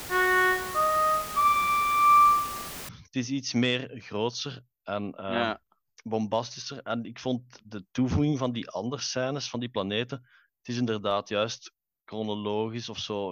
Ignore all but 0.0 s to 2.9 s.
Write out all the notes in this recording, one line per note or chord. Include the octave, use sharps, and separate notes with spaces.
F#4
D#5
D6